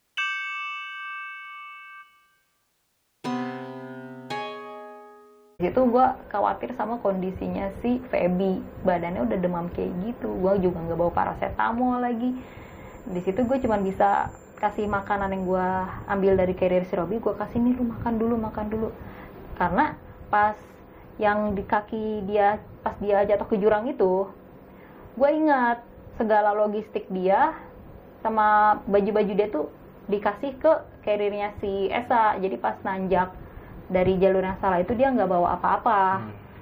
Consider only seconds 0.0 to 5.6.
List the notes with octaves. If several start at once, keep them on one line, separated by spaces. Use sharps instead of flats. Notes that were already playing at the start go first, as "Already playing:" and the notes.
D6 G6 C#7 E7 F#7
C3 B3 C6
G#4 C#5 D#5 G#5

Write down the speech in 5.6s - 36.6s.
situ gue khawatir sama kondisinya si Feby. Badannya udah demam kayak gitu. Gue juga nggak bawa paracetamol lagi. Di situ gue cuman bisa kasih makanan yang gue ambil dari carrier si Robi gue kasih nih lu makan dulu makan dulu. Karena pas yang di kaki dia pas dia jatuh ke jurang itu gue ingat segala logistik dia sama baju-baju dia tuh dikasih ke carriernya si Esa. Jadi pas nanjak dari jalur yang salah itu dia nggak bawa apa-apa. Hmm.